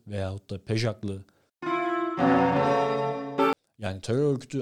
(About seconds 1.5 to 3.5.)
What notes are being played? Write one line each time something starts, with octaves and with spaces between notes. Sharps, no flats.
E4 F4
F2 B2 F#3
C#3 A3
C#4 G4 A4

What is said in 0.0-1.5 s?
veyahut da PEJAK'lı